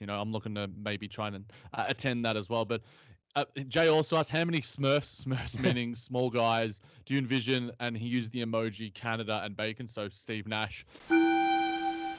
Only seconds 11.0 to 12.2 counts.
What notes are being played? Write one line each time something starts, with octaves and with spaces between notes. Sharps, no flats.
E4 G5 F#6 D7